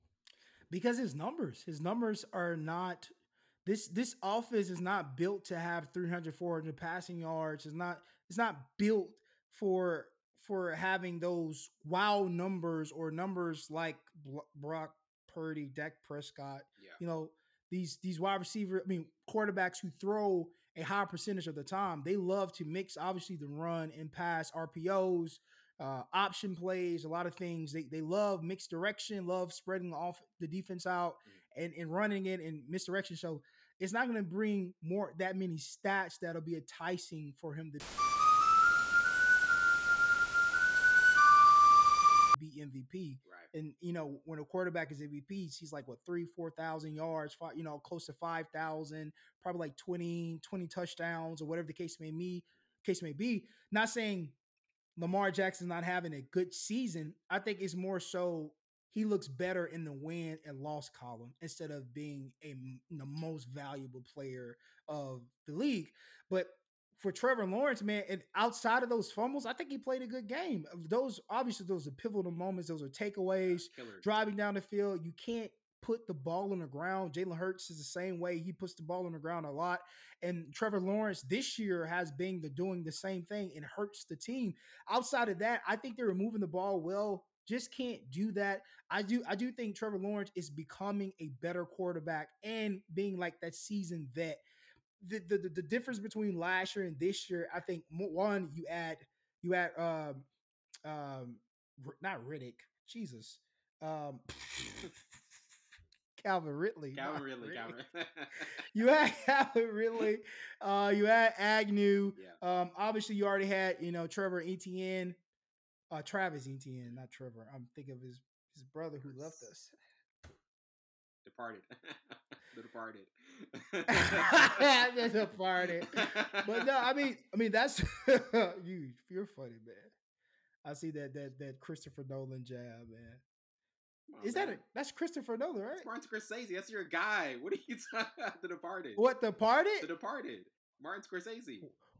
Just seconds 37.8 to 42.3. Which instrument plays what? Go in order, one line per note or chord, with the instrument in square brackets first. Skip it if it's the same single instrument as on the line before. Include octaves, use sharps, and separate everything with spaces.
[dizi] D6
D#6
E6
F6
F#6
F6
F6
F#6
F#6
F#6
D6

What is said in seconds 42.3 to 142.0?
be MVP. Right. And you know, when a quarterback is MVP, he's like what three, four thousand yards, five, you know, close to five thousand, probably like 20, 20 touchdowns or whatever the case may be. Case may be. Not saying Lamar Jackson's not having a good season. I think it's more so he looks better in the win and loss column instead of being a the most valuable player of the league. But for Trevor Lawrence, man, and outside of those fumbles, I think he played a good game. Those obviously those are pivotal moments. Those are takeaways. Driving down the field, you can't put the ball on the ground. Jalen Hurts is the same way. He puts the ball on the ground a lot. And Trevor Lawrence this year has been the, doing the same thing and hurts the team. Outside of that, I think they're moving the ball well. Just can't do that. I do. I do think Trevor Lawrence is becoming a better quarterback and being like that seasoned vet the, the the difference between last year and this year, I think one you add you add um um not Riddick, Jesus, um Calvin Ridley, Calvin Ridley, Calvin. you had Calvin Ridley, uh, you had Agnew. Yeah. Um, obviously you already had you know Trevor Etienne, uh, Travis Etienne, not Trevor. I'm thinking of his his brother who left us. Departed. the Departed. the Departed. But no, I mean, I mean that's you. You're funny, man. I see that that that Christopher Nolan jab, man. On, Is man. that a, that's Christopher Nolan, right? That's Martin Scorsese. That's your guy. What are you talking about? The Departed. What Departed? The Departed. Martin Scorsese.